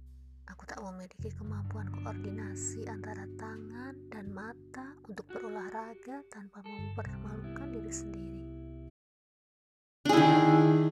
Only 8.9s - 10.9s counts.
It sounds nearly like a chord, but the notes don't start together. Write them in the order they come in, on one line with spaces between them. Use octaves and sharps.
D4 G#4 E4 D#3